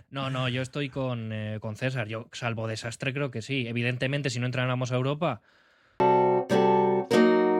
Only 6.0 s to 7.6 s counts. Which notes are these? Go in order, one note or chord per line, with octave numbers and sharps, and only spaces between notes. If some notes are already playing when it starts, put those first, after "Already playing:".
Already playing: C3 G3 C4 F#4 A4
C3 G3 C4 F#4 A4
F#3 A#3 D#4 F#4 A#4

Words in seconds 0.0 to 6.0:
No, no, yo estoy con, eh, con César. Yo, salvo desastre, creo que sí. Evidentemente, si no entrenamos a Europa,